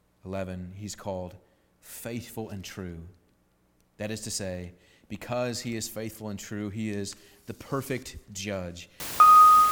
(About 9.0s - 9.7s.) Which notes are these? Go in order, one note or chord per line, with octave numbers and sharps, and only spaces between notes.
D#6